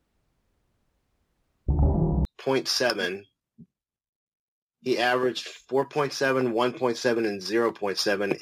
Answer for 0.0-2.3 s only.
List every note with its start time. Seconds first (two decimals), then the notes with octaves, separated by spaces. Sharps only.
1.68 C#2 D3
1.82 D#1 A2 G3 C#4
1.94 D#3 F3 G3
2.12 C2 D3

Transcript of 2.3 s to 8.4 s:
0.7. He averaged 4.7, 1.7, and 0.7